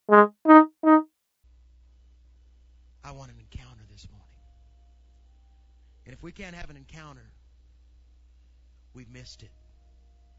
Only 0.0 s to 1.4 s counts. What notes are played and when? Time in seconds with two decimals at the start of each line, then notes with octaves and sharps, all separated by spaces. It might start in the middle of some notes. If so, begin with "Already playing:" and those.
0.10 G#3
0.47 D#4
0.84 D#4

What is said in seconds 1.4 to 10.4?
I want an encounter this morning. And if we can't have an encounter, we've missed it.